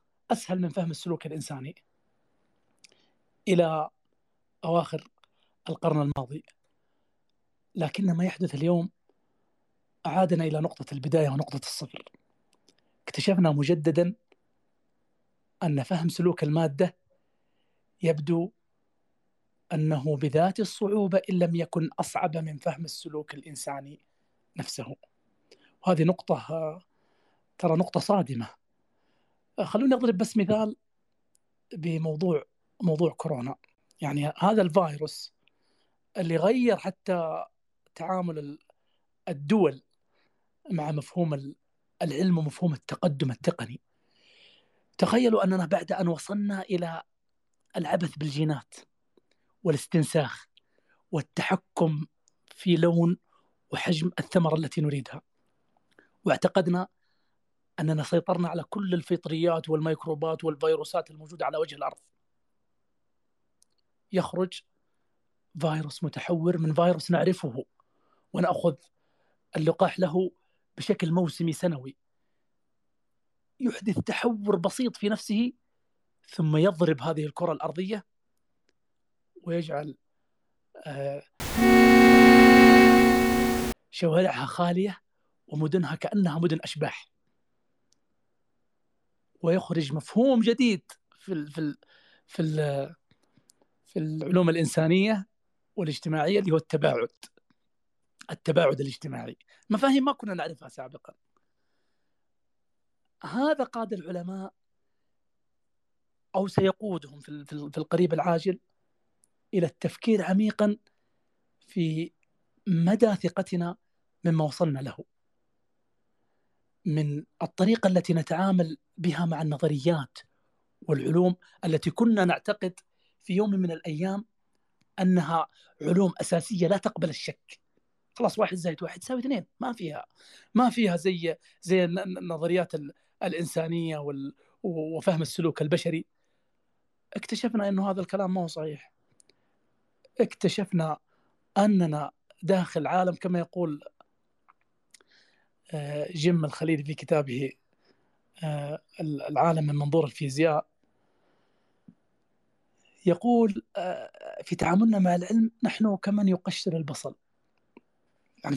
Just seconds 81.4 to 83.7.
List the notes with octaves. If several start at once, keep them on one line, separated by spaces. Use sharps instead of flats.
A#3 C4 F#4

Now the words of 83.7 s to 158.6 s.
شوارعها خالية ومدنها كأنها مدن أشباح. ويخرج مفهوم جديد في ال في ال في ال في العلوم الإنسانية والاجتماعية اللي هو التباعد التباعد الاجتماعي. مفاهيم ما كنا نعرفها سابقا. هذا قاد العلماء أو سيقودهم في في القريب العاجل إلى التفكير عميقا في مدى ثقتنا مما وصلنا له. من الطريقة التي نتعامل بها مع النظريات والعلوم التي كنا نعتقد في يوم من الأيام أنها علوم أساسية لا تقبل الشك. خلاص واحد زائد واحد يساوي اثنين. ما فيها ما فيها زي زي النظريات الإنسانية وفهم السلوك البشري. اكتشفنا إنه هذا الكلام ما هو صحيح. اكتشفنا أننا داخل عالم كما يقول آه، جيم الخليل في كتابه آه، العالم من منظور الفيزياء. يقول آه، في تعاملنا مع العلم نحن كمن يقشر البصل يعني